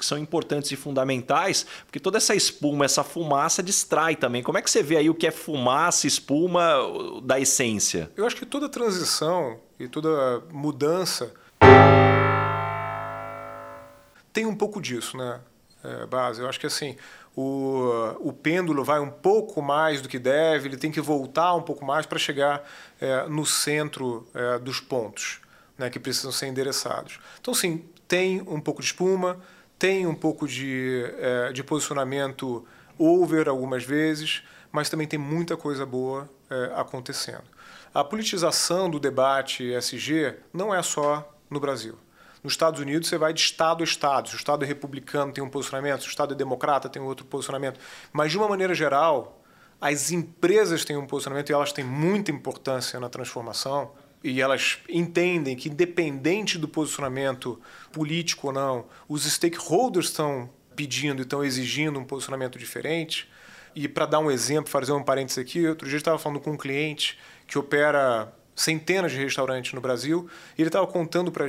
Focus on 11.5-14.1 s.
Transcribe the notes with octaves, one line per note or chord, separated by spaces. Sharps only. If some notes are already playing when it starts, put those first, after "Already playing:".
G#1 G4 G#4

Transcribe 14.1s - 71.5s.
tem um pouco disso, né? É, base. Eu acho que assim, o, o pêndulo vai um pouco mais do que deve, ele tem que voltar um pouco mais para chegar é, no centro é, dos pontos né, que precisam ser endereçados. Então, sim, tem um pouco de espuma, tem um pouco de, é, de posicionamento over algumas vezes, mas também tem muita coisa boa é, acontecendo. A politização do debate SG não é só no Brasil. Nos Estados Unidos, você vai de estado a estado. Se o estado é republicano, tem um posicionamento, se o estado é democrata, tem outro posicionamento. Mas, de uma maneira geral, as empresas têm um posicionamento e elas têm muita importância na transformação. E elas entendem que, independente do posicionamento político ou não, os stakeholders estão pedindo e estão exigindo um posicionamento diferente. E para dar um exemplo, fazer um parênteses aqui, outro dia eu estava falando com um cliente que opera centenas de restaurantes no Brasil, e ele estava contando para a